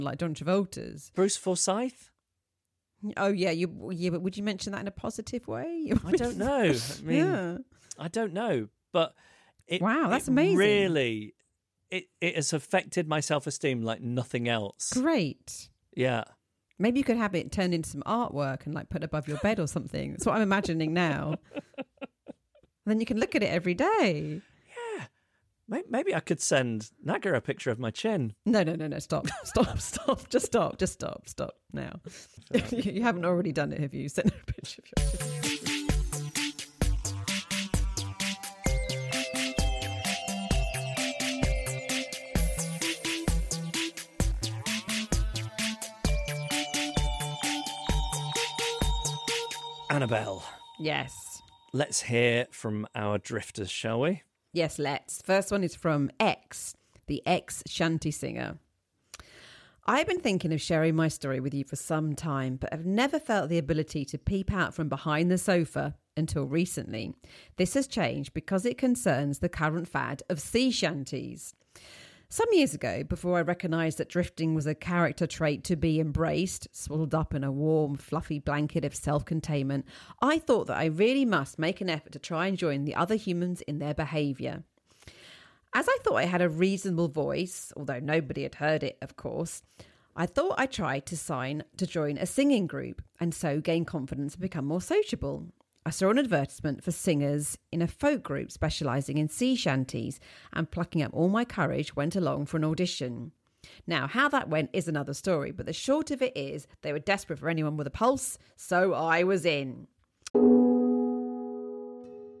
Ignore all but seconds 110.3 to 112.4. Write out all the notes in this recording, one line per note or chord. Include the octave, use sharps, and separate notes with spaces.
B3 G#4